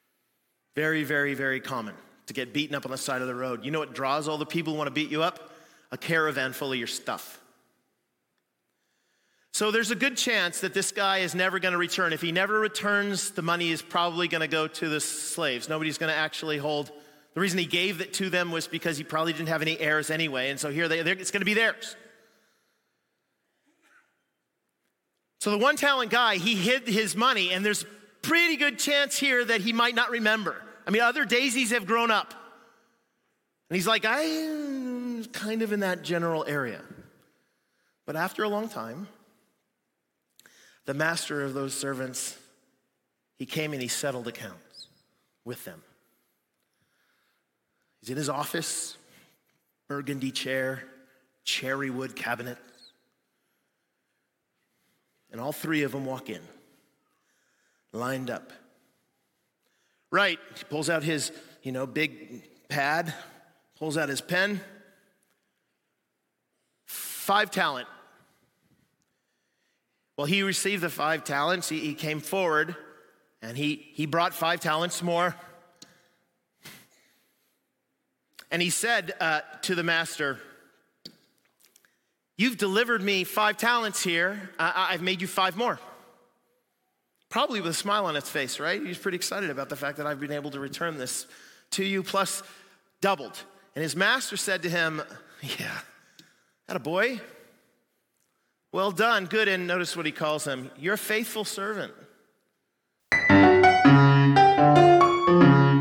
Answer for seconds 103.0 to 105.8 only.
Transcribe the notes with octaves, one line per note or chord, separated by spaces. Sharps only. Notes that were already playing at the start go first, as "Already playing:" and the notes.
B6
G2
F#4
F#5
C#3
G4
D3
F4
C#6
F3
C#3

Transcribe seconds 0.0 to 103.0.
Very, very, very common to get beaten up on the side of the road. You know what draws all the people who want to beat you up? A caravan full of your stuff. So there's a good chance that this guy is never going to return. If he never returns, the money is probably going to go to the slaves. Nobody's going to actually hold. The reason he gave it to them was because he probably didn't have any heirs anyway. And so here they, it's going to be theirs. So the one talent guy, he hid his money, and there's pretty good chance here that he might not remember. I mean, other daisies have grown up. And he's like, I'm kind of in that general area. But after a long time, the master of those servants, he came and he settled accounts with them. He's in his office, burgundy chair, cherry wood cabinet. And all three of them walk in, lined up. Right, he pulls out his, you know, big pad, pulls out his pen. Five talent well, he received the five talents. He, he came forward and he, he brought five talents more. And he said uh, to the master, You've delivered me five talents here. I, I've made you five more. Probably with a smile on his face, right? He's pretty excited about the fact that I've been able to return this to you, plus doubled. And his master said to him, Yeah, that a boy. Well done, good. And notice what he calls him you're a faithful servant.